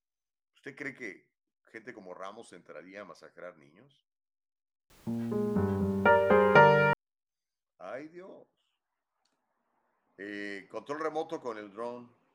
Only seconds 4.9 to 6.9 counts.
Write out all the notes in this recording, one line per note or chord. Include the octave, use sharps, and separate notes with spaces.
A#2
G#3
G2
G2
G3 A#4 D5
G3 G#4 C5
D3 A#4 D5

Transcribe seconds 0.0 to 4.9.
¿Usted cree que gente como Ramos entraría a masacrar niños?